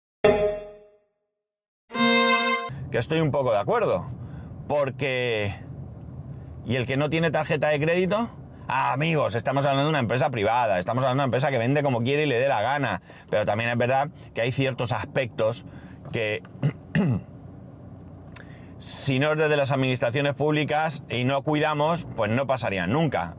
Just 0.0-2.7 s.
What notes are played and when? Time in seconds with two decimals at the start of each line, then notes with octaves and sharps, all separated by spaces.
0.25 G#3
1.93 A#3 C5